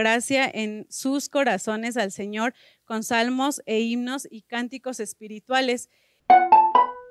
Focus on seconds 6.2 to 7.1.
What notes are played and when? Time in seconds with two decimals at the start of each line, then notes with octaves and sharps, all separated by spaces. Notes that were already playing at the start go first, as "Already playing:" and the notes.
6.30 F4 F#5
6.52 A5
6.75 B4 B5